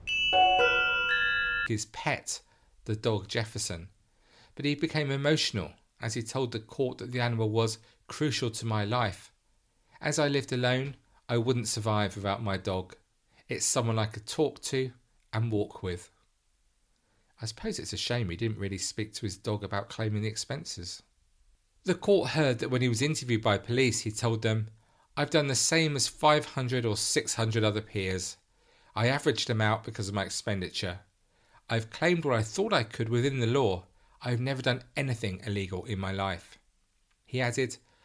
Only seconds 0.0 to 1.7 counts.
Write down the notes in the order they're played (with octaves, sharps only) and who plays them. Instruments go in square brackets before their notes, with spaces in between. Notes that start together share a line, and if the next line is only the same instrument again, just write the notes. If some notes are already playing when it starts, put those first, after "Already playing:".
[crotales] E7 F#7
[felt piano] C#5 F#5
[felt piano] B4 [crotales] F6 F#6 E7
[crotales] G#6 A6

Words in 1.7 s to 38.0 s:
his pet, the dog Jefferson, but he became emotional as he told the court that the animal was crucial to my life. As I lived alone, I wouldn't survive without my dog. It's someone I could talk to and walk with. I suppose it's a shame he didn't really speak to his dog about claiming the expenses. The court heard that when he was interviewed by police, he told them, I've done the same as 500 or 600 other peers. I averaged them out because of my expenditure. I've claimed what I thought I could within the law. I've never done anything illegal in my life. He added,